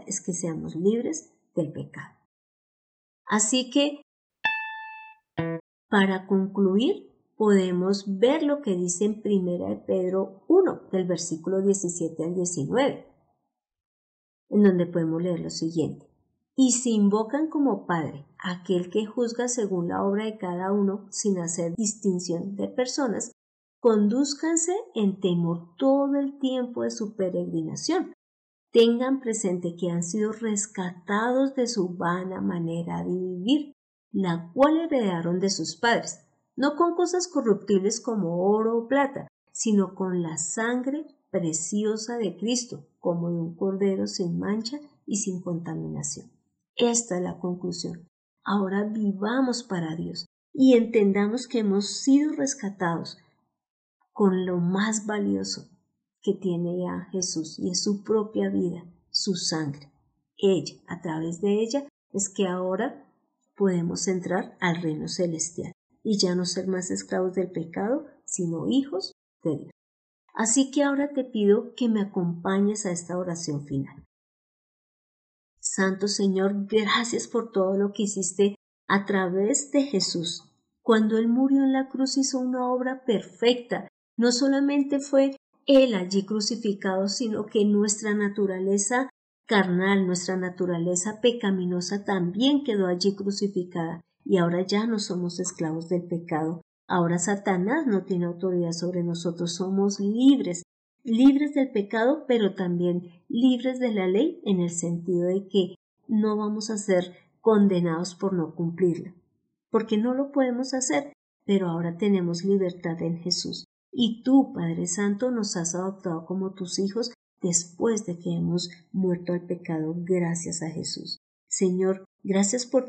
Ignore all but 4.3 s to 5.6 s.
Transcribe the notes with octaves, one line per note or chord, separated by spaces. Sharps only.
A5
E3